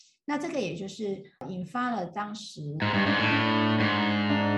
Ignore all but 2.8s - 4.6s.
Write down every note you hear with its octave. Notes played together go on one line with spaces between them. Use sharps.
G#2
G2
G#2 D4
A2
D4
G#2
D4